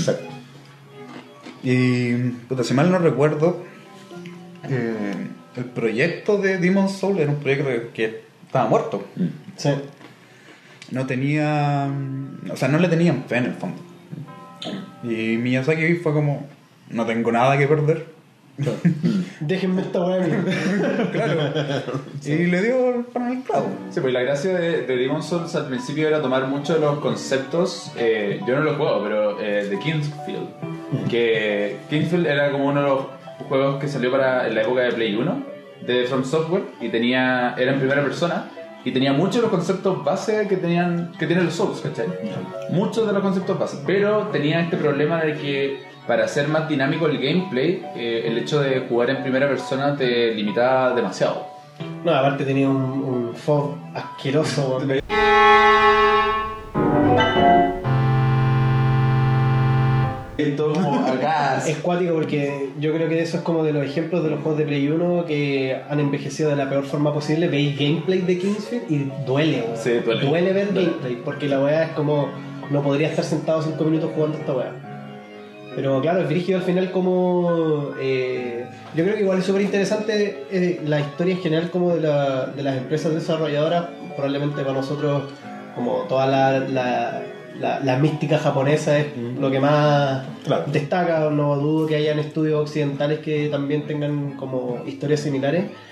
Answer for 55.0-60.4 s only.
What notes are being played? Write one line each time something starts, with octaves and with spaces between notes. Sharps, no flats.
A3 G#4
B2 D3 D#3 F#3 G#3
G#2 B2 D3 G3
B3 F#4 G4 C5 F#5
E5 A5 G6 B6 F#7
F3 F#3 A3 C#4 F4
A2 C3